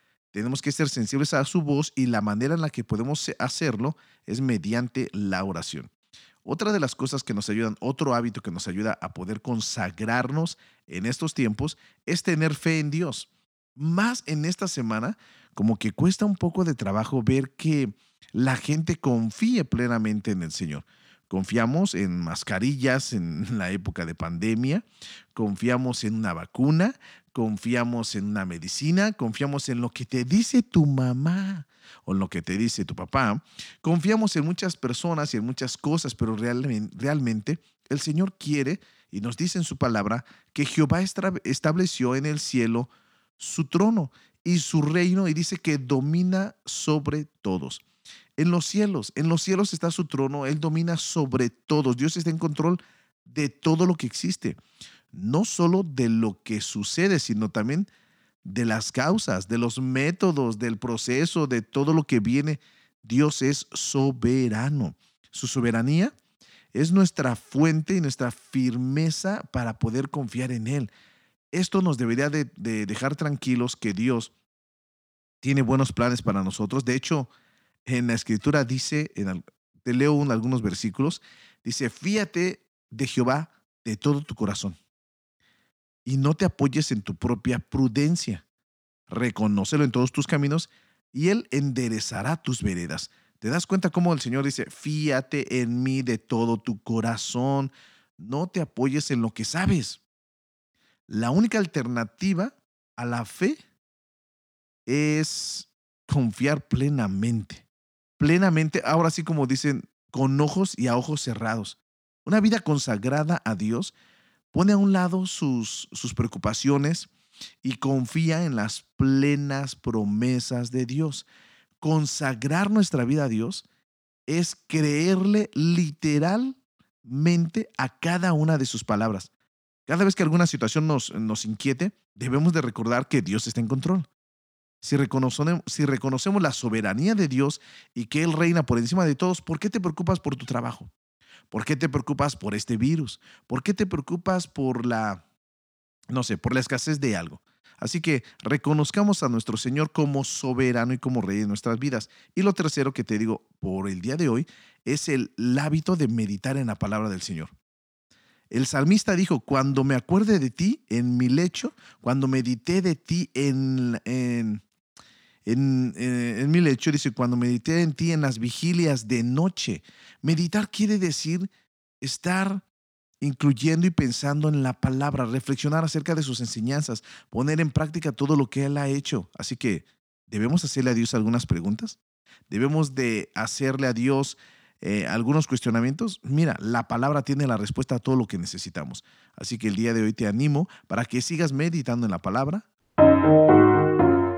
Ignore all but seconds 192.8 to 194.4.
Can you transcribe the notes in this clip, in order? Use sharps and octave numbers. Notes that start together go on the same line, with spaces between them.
F#2 D#4
D#3
G#2 F#4
D#3
F#2 F4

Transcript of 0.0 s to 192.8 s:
tenemos que ser sensibles a su voz y la manera en la que podemos hacerlo es mediante la oración. Otra de las cosas que nos ayudan, otro hábito que nos ayuda a poder consagrarnos en estos tiempos es tener fe en Dios. Más en esta semana como que cuesta un poco de trabajo ver que la gente confíe plenamente en el Señor. Confiamos en mascarillas en la época de pandemia, confiamos en una vacuna, confiamos en una medicina, confiamos en lo que te dice tu mamá o en lo que te dice tu papá, confiamos en muchas personas y en muchas cosas, pero realmente, el Señor quiere y nos dice en su palabra que Jehová estableció en el cielo su trono y su reino y dice que domina sobre todos. En los cielos, en los cielos está su trono, Él domina sobre todos. Dios está en control de todo lo que existe. No solo de lo que sucede, sino también de las causas, de los métodos, del proceso, de todo lo que viene. Dios es soberano. Su soberanía es nuestra fuente y nuestra firmeza para poder confiar en Él. Esto nos debería de, dejar tranquilos que Dios tiene buenos planes para nosotros. De hecho, en la escritura dice, en te leo algunos versículos, dice, fíate de Jehová de todo tu corazón y no te apoyes en tu propia prudencia. Reconócelo en todos tus caminos y Él enderezará tus veredas. ¿Te das cuenta cómo el Señor dice, fíate en mí de todo tu corazón, no te apoyes en lo que sabes? La única alternativa a la fe es confiar plenamente. Plenamente, ahora sí como dicen, con ojos y a ojos cerrados. Una vida consagrada a Dios pone a un lado sus, sus preocupaciones y confía en las plenas promesas de Dios. Consagrar nuestra vida a Dios es creerle literalmente a cada una de sus palabras. Cada vez que alguna situación nos, nos inquiete, debemos de recordar que Dios está en control. Si reconocemos, si reconocemos la soberanía de Dios y que Él reina por encima de todos, ¿por qué te preocupas por tu trabajo? ¿Por qué te preocupas por este virus? ¿Por qué te preocupas por la, no sé, por la escasez de algo? Así que reconozcamos a nuestro Señor como soberano y como rey de nuestras vidas. Y lo tercero que te digo por el día de hoy es el, hábito de meditar en la palabra del Señor. El salmista dijo, cuando me acuerde de ti en mi lecho, cuando medité de ti en, en, en, mi lecho, dice, cuando medité en ti en las vigilias de noche. Meditar quiere decir estar incluyendo y pensando en la palabra, reflexionar acerca de sus enseñanzas, poner en práctica todo lo que Él ha hecho. Así que, ¿debemos hacerle a Dios algunas preguntas? ¿Debemos de hacerle a Dios eh, algunos cuestionamientos? Mira, la palabra tiene la respuesta a todo lo que necesitamos. Así que el día de hoy te animo para que sigas meditando en la palabra,